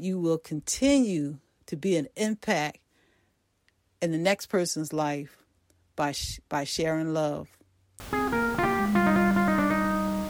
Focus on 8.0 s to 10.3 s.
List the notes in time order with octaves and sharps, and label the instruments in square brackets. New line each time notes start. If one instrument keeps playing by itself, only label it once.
[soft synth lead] C4 [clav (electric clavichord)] G#4
[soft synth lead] A#3 [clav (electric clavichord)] A#4
[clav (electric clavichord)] F4
[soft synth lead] A#3 [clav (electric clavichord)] G4
[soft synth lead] G#3
[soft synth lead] G3 [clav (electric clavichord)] F4
[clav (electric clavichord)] D#4
F4
F4
D#4
D4
D#4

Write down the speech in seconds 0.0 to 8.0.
you will continue to be an impact in the next person's life by, sh- by sharing love.